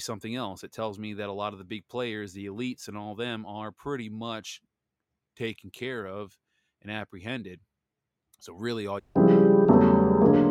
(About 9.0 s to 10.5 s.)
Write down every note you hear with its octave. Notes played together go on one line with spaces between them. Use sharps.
C#3 F3 G3 G#3 C4 E4
E2 C#3 F#3 G3 A3
D3 F#3 G#3 A#3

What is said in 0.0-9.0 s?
something else. It tells me that a lot of the big players, the elites and all them are pretty much taken care of and apprehended. So really all